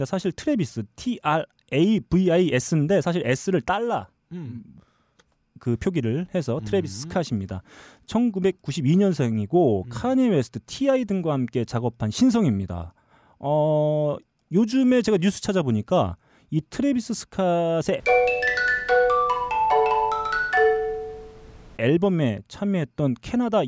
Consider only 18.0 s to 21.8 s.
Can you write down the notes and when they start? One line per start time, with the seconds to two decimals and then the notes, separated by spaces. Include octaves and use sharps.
18.06 B4 D5 F#5 D7
18.27 E7
18.42 A6
18.47 B6
18.57 F#6
18.68 A6
18.89 B4 F#5 F#6
19.10 D6
19.30 B5
19.51 A5
19.70 A4 D5 F#5 B5
19.86 A5
19.91 B5
20.12 E6
20.25 E6
20.32 F#6
20.53 A4 F#5 A6